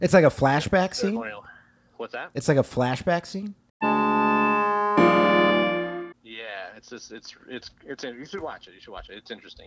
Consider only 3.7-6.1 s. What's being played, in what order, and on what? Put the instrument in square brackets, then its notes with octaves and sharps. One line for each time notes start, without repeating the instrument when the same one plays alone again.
[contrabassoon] D2 [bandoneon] G#3 [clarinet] A5
[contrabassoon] D#1 [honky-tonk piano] F3 [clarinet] D5